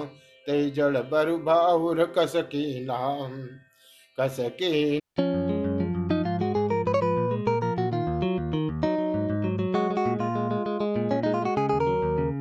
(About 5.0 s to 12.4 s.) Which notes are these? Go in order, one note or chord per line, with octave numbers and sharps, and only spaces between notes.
F3 C#4
F#2
G#3
F#2
F3
F#2
F3 D#4
G#2 F4
G#3 F#4
G#2 G#4
F3 A#4
G#2 B4
C#5
F3 B4
A#2
G#3
A#2 A#4
F3 A#4
A#2 F#4
D#3 F4
D#2
F#3
D#2
D#3
D#2
F#3 D#4
F#3
G#2
G#2
F#3
F#3
G#3 F#4
G#3
F#4
A#2
A#2 F4
G#3
G#3
G#3
G#3
A#2
A#2 C#4
G#3 D#4
F4
G#3 F#4
C#3 G#4
D#2 G#4
A#4
F#3
D#2
C#3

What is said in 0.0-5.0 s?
ते जड़ बरु बाहुर कस की नाम। कस की